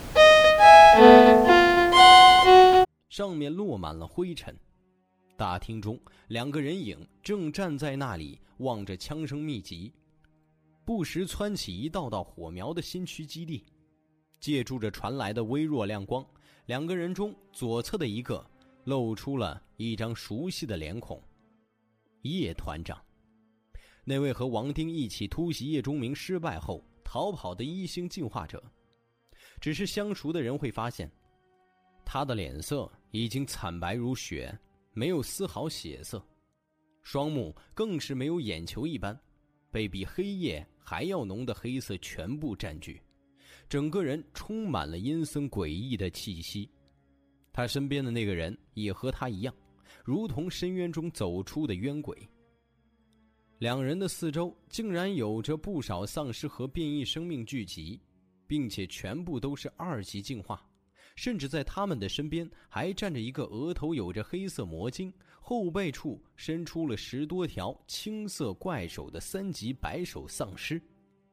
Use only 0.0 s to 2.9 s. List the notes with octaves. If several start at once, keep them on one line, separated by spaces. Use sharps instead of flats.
D#5
E5 G#5
A3 B3
F4
F#5 C6
F#4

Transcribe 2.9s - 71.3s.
上面落满了灰尘。大厅中，两个人影正站在那里，望着枪声密集，不时窜起一道道火苗的新区基地。借助着传来的微弱亮光，两个人中左侧的一个露出了一张熟悉的脸孔——叶团长，那位和王丁一起突袭叶钟明失败后逃跑的一星进化者。只是相熟的人会发现，他的脸色已经惨白如雪。没有丝毫血色，双目更是没有眼球一般，被比黑夜还要浓的黑色全部占据，整个人充满了阴森诡异的气息。他身边的那个人也和他一样，如同深渊中走出的冤鬼。两人的四周竟然有着不少丧尸和变异生命聚集，并且全部都是二级进化。甚至在他们的身边还站着一个额头有着黑色魔晶、后背处伸出了十多条青色怪手的三级白手丧尸。